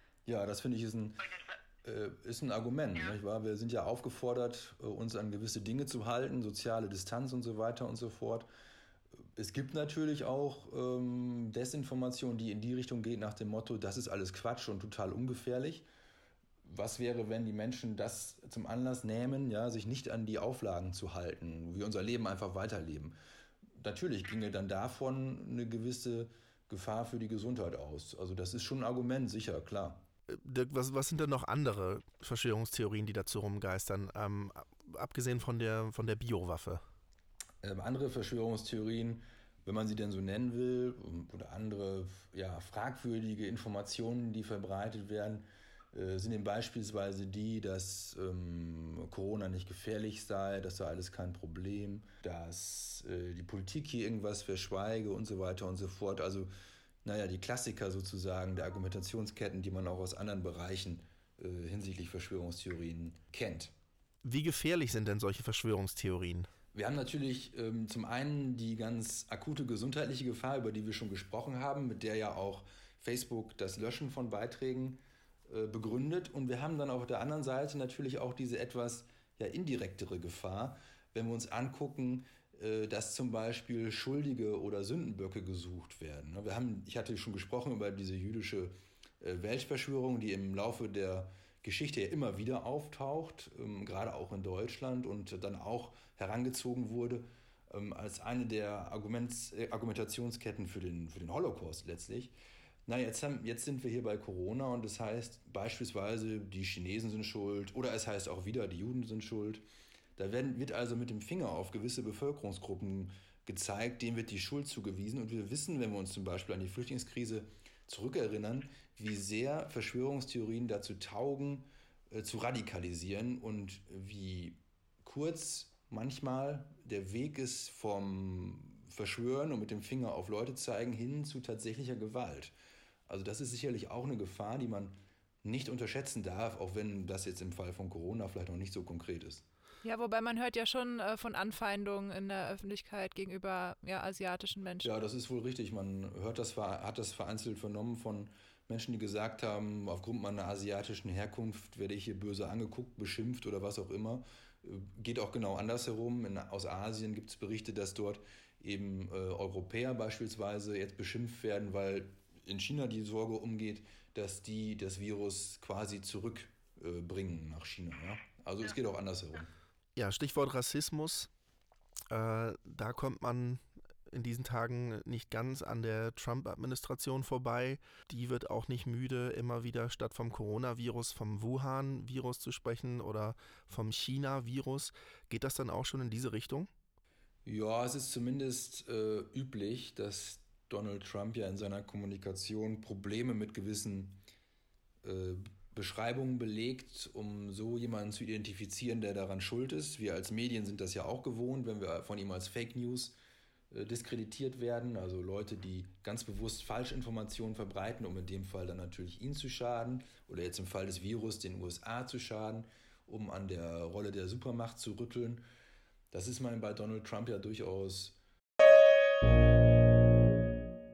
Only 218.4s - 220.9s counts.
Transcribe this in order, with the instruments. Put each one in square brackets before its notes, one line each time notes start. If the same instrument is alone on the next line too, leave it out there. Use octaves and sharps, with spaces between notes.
[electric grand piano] C#5 D#5
[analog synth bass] A#1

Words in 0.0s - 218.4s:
Ja, das finde ich ist ein, äh, ist ein Argument. Ja. Nicht wahr? Wir sind ja aufgefordert, äh, uns an gewisse Dinge zu halten, soziale Distanz und so weiter und so fort. Es gibt natürlich auch ähm, Desinformation, die in die Richtung geht, nach dem Motto, das ist alles Quatsch und total ungefährlich. Was wäre, wenn die Menschen das zum Anlass nehmen, ja, sich nicht an die Auflagen zu halten, wir unser Leben einfach weiterleben? Natürlich ginge dann davon eine gewisse Gefahr für die Gesundheit aus. Also das ist schon ein Argument, sicher, klar. Dirk, was, was sind denn noch andere Verschwörungstheorien, die dazu rumgeistern, ähm, abgesehen von der, von der Biowaffe? Ähm, andere Verschwörungstheorien, wenn man sie denn so nennen will, oder andere ja, fragwürdige Informationen, die verbreitet werden, äh, sind eben beispielsweise die, dass ähm, Corona nicht gefährlich sei, das sei alles kein Problem, dass äh, die Politik hier irgendwas verschweige und so weiter und so fort. Also, naja, die Klassiker sozusagen der Argumentationsketten, die man auch aus anderen Bereichen äh, hinsichtlich Verschwörungstheorien kennt. Wie gefährlich sind denn solche Verschwörungstheorien? Wir haben natürlich ähm, zum einen die ganz akute gesundheitliche Gefahr, über die wir schon gesprochen haben, mit der ja auch Facebook das Löschen von Beiträgen äh, begründet. Und wir haben dann auf der anderen Seite natürlich auch diese etwas ja, indirektere Gefahr, wenn wir uns angucken, äh, dass zum Beispiel Schuldige oder Sündenböcke gesucht werden. Ne, wir haben, ich hatte schon gesprochen über diese jüdische äh, Weltverschwörung, die im Laufe der Geschichte ja immer wieder auftaucht, ähm, gerade auch in Deutschland und dann auch herangezogen wurde ähm, als eine der Argumentationsketten für den, für den Holocaust letztlich. Na, jetzt, haben, jetzt sind wir hier bei Corona und das heißt beispielsweise, die Chinesen sind schuld oder es heißt auch wieder, die Juden sind schuld. Da werden, wird also mit dem Finger auf gewisse Bevölkerungsgruppen gezeigt, denen wird die Schuld zugewiesen. Und wir wissen, wenn wir uns zum Beispiel an die Flüchtlingskrise zurückerinnern, wie sehr Verschwörungstheorien dazu taugen, äh, zu radikalisieren und wie kurz manchmal der Weg ist vom Verschwören und mit dem Finger auf Leute zeigen hin zu tatsächlicher Gewalt. Also das ist sicherlich auch eine Gefahr, die man nicht unterschätzen darf, auch wenn das jetzt im Fall von Corona vielleicht noch nicht so konkret ist. Ja, wobei man hört ja schon äh, von Anfeindungen in der Öffentlichkeit gegenüber ja, asiatischen Menschen. Ja, das ist wohl richtig. Man hört das, hat das vereinzelt vernommen von Menschen, die gesagt haben, aufgrund meiner asiatischen Herkunft werde ich hier böse angeguckt, beschimpft oder was auch immer. Äh, geht auch genau andersherum. In, aus Asien gibt es Berichte, dass dort eben äh, Europäer beispielsweise jetzt beschimpft werden, weil in China die Sorge umgeht, dass die das Virus quasi zurückbringen äh, nach China. Ja? Also ja. es geht auch andersherum. Ja, Stichwort Rassismus. Äh, da kommt man in diesen Tagen nicht ganz an der Trump-Administration vorbei. Die wird auch nicht müde, immer wieder statt vom Coronavirus vom Wuhan-Virus zu sprechen oder vom China-Virus. Geht das dann auch schon in diese Richtung? Ja, es ist zumindest äh, üblich, dass Donald Trump ja in seiner Kommunikation Probleme mit gewissen äh, Beschreibungen belegt, um so jemanden zu identifizieren, der daran schuld ist. Wir als Medien sind das ja auch gewohnt, wenn wir von ihm als Fake News äh, diskreditiert werden, also Leute, die ganz bewusst Falschinformationen verbreiten, um in dem Fall dann natürlich ihn zu schaden oder jetzt im Fall des Virus den USA zu schaden, um an der Rolle der Supermacht zu rütteln. Das ist man bei Donald Trump ja durchaus